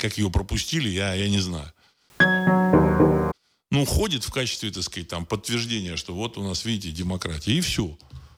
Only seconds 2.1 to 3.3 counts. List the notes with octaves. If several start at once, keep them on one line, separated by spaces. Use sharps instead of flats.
F#3 G#6
F#3
D#2
D#2